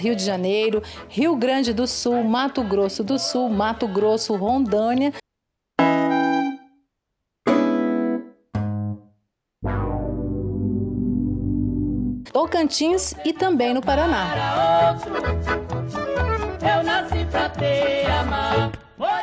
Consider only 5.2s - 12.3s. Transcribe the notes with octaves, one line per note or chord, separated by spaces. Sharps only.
E3 C#4 D#5
G5
G#3 B3 C#4 D4 E4 G#4
G#2
G#1 G2 B2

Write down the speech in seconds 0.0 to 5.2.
Rio de Janeiro, Rio Grande do Sul, Mato Grosso do Sul, Mato Grosso, Rondônia,